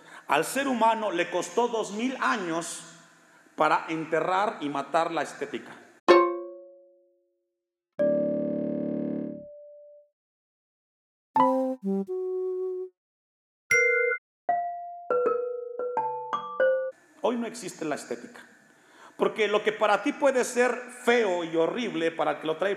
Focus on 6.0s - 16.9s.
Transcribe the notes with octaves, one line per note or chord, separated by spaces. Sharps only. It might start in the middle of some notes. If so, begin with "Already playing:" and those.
F4 C5 C#5
D1 D5
C4 A5 B5
G3
F#4
A#4 B4 C7
F5
B4
A#4
B4
A5
D6
C5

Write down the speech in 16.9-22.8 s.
Hoy no existe la estética. Porque lo que para ti puede ser feo y horrible, para el que lo trae